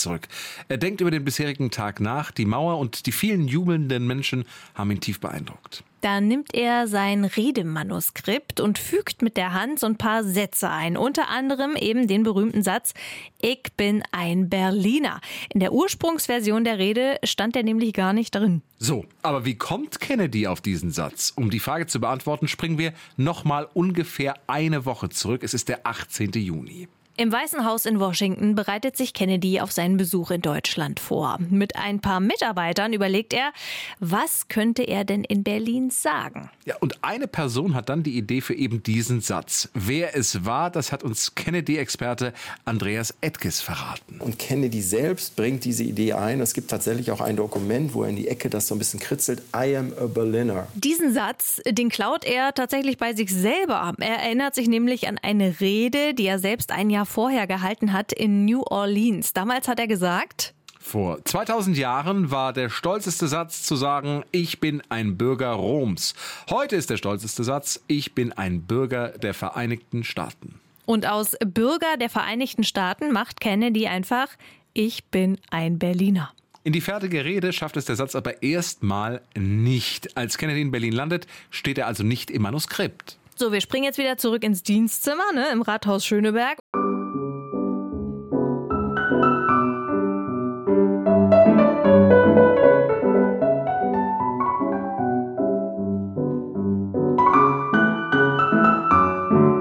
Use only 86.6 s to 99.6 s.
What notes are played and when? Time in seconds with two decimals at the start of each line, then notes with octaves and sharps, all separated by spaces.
86.74 G3 B3 D4 D6
87.14 C#3
87.52 G3 B3 D4
87.92 C#2
88.31 C#3 F#3 B3 E4
88.70 C#2 E6
88.97 F#6
89.09 C#3 F#3 B3 E4
89.23 E6
89.48 B2 D6
89.88 G3 D4
90.27 B2
90.67 G3 D4
91.06 G2 E5
91.32 E5
91.45 E3 A3 D4
91.58 D5
91.84 G2 C#5
92.10 B4
92.23 E3 A3 D4
92.37 B4
92.57 C#5
92.63 C#3 B4
92.89 A4
93.02 G3 B3
93.15 B4
93.41 C#3 E5
93.67 F#5
93.81 G3 B3
93.93 A5
94.20 B2 B5
94.40 C#6
94.46 B5
94.59 G3 C#4 E4
94.72 G5
94.98 B2 F#5
95.38 G3 C#4 E4 E5
95.77 G2
96.16 D3 F#3 B3
96.55 G2
96.94 D3 F#3 B3
97.18 B5
97.26 C#6
97.33 C#3 D6
97.73 E3 A3 F#6
98.12 C#3 F#6
98.39 E6
98.52 E3 A3
98.64 E6
98.91 F#2 D6
99.31 D3 F#3 A3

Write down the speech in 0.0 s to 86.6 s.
zurück. Er denkt über den bisherigen Tag nach. Die Mauer und die vielen jubelnden Menschen haben ihn tief beeindruckt. Da nimmt er sein Redemanuskript und fügt mit der Hand so ein paar Sätze ein. Unter anderem eben den berühmten Satz, ich bin ein Berliner. In der Ursprungsversion der Rede stand er nämlich gar nicht drin. So, aber wie kommt Kennedy auf diesen Satz? Um die Frage zu beantworten, springen wir nochmal ungefähr eine Woche zurück. Es ist der 18. Juni. Im Weißen Haus in Washington bereitet sich Kennedy auf seinen Besuch in Deutschland vor. Mit ein paar Mitarbeitern überlegt er, was könnte er denn in Berlin sagen? Ja, und eine Person hat dann die Idee für eben diesen Satz. Wer es war, das hat uns Kennedy-Experte Andreas Edges verraten. Und Kennedy selbst bringt diese Idee ein. Es gibt tatsächlich auch ein Dokument, wo er in die Ecke das so ein bisschen kritzelt. I am a Berliner. Diesen Satz, den klaut er tatsächlich bei sich selber. Er erinnert sich nämlich an eine Rede, die er selbst ein Jahr vorher gehalten hat in New Orleans. Damals hat er gesagt, vor 2000 Jahren war der stolzeste Satz zu sagen, ich bin ein Bürger Roms. Heute ist der stolzeste Satz, ich bin ein Bürger der Vereinigten Staaten. Und aus Bürger der Vereinigten Staaten macht Kennedy einfach, ich bin ein Berliner. In die fertige Rede schafft es der Satz aber erstmal nicht. Als Kennedy in Berlin landet, steht er also nicht im Manuskript. So, wir springen jetzt wieder zurück ins Dienstzimmer ne, im Rathaus Schöneberg.